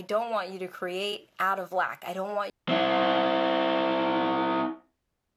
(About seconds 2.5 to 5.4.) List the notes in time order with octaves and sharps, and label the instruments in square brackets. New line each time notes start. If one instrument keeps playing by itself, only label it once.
[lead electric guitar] C4 E4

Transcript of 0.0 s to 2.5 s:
don't want you to create out of lack. I don't want